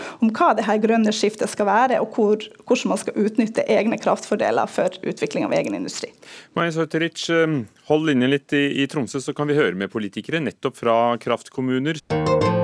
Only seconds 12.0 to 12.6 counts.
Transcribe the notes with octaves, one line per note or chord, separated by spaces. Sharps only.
D#2 D#3
C5
A2 F3 C5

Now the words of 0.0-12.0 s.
om hva det her grønne skiftet skal være, og hvor, hvordan man skal utnytte egne kraftfordeler for utvikling av egen industri. Maja Sauteric, eh, hold linjen litt i, i Tromsø, så kan vi høre med politikere nettopp fra kraftkommuner